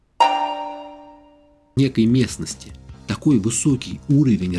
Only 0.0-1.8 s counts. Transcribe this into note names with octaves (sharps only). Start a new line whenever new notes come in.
D4 G5 A#5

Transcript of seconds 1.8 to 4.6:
некой местности такой высокий уровень